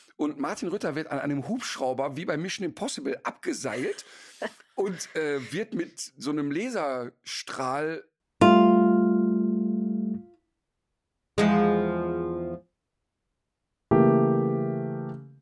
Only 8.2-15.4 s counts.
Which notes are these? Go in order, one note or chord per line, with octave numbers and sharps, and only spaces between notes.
G3 A3 F4
E2 F3 G#3
C#3 E3 A3 A#3 G4